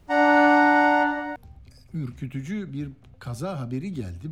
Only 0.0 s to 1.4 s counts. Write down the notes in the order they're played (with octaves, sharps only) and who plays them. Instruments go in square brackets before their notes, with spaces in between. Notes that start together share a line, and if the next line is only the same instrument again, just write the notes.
[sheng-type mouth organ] D4 F#5 A#5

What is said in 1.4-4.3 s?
ürkütücü bir kaza haberi geldi.